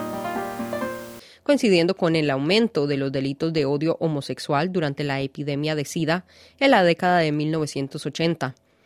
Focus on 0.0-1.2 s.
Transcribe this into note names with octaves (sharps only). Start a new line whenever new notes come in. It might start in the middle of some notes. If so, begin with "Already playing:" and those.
Already playing: A#2 G3 D#4
G3
F4
A#2 G4
A#2
D5
A#2 C5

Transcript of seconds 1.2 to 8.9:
coincidiendo con el aumento de los delitos de odio homosexual durante la epidemia de SIDA en la década de 1980.